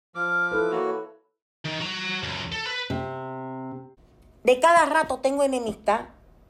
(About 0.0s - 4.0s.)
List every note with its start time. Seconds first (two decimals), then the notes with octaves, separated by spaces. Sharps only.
0.15 F3 D6 F6
0.52 E4 A4 B4
0.72 A#3 F#4 C#5
1.65 D#3
1.80 F#4 A#5
2.23 C#2 F#2
2.52 A4
2.66 B4
2.90 C3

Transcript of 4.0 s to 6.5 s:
de cada rato tengo enemistad.